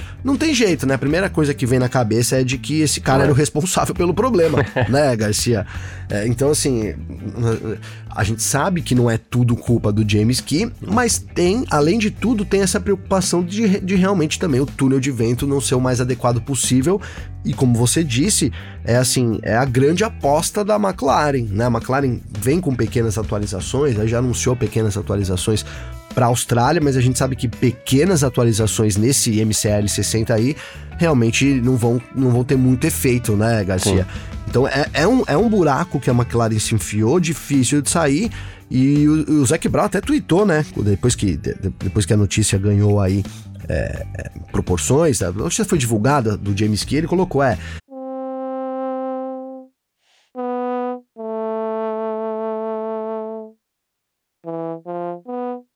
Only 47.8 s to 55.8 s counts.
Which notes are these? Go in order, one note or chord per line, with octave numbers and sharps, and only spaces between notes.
C4
B3
A3
E3
F3
B3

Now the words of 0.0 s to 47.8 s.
não tem jeito, né? A primeira coisa que vem na cabeça é de que esse cara era o responsável pelo problema, né, Garcia? É, então, assim, a gente sabe que não é tudo culpa do James Key, mas tem, além de tudo, tem essa preocupação de, de realmente também o túnel de vento não ser o mais adequado possível. E como você disse, é assim, é a grande aposta da McLaren, né? A McLaren vem com pequenas atualizações, já anunciou pequenas atualizações para a Austrália, mas a gente sabe que pequenas atualizações nesse MCL 60 aí realmente não vão, não vão ter muito efeito, né, Garcia? Sim. Então é, é, um, é um buraco que a McLaren se enfiou, difícil de sair. E o, o Zac Brown até tweetou, né? Depois que, depois que a notícia ganhou aí é, é, proporções, a notícia foi divulgada do James Key, ele colocou, é,